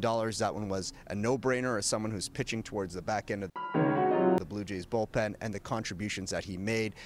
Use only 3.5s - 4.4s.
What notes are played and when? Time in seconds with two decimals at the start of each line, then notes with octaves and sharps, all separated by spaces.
3.56 B5 F6
3.74 C#2 D#3 B4 C#5
3.97 F#4
4.11 C3 F#3 F4 D#5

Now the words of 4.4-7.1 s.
the Blue Jays bullpen and the contributions that he made.